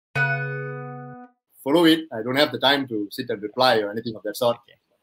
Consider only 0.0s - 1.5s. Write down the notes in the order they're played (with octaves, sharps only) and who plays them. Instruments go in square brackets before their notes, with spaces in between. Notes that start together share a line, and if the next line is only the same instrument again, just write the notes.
[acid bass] C#3 [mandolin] B3 F#5